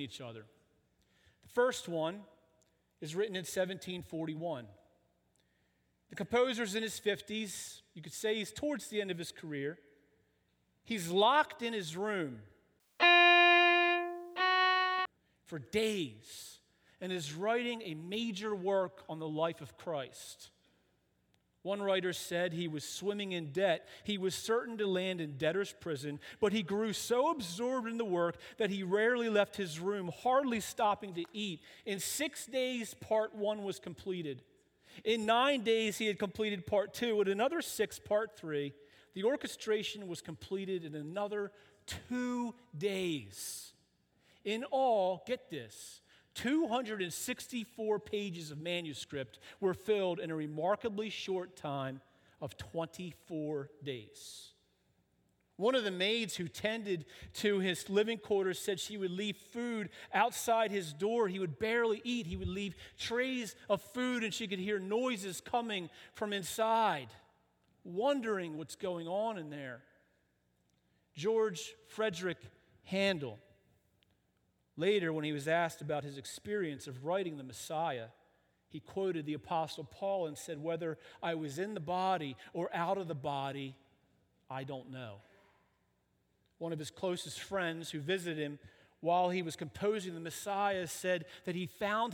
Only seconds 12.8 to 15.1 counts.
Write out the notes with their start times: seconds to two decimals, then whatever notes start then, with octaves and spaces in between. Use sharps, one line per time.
13.00 F4
14.37 F#4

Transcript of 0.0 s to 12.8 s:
each other. The first one is written in 1741. The composer's in his 50s. You could say he's towards the end of his career. He's locked in his room